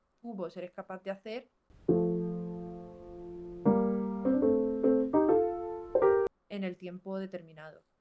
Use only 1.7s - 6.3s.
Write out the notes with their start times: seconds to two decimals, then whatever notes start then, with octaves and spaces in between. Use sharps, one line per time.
1.88 F3 A3
3.65 G3 A#3
4.25 C4
4.33 D4
4.42 A3 C4
4.83 A3 C4
5.13 D#4 G4
5.28 F4 A4
5.95 C5
6.02 G4 A#4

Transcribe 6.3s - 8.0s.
en el tiempo determinado.